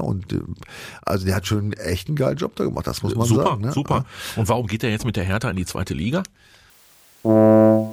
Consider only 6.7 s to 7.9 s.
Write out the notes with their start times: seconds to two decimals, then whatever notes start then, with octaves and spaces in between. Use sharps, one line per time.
7.26 A2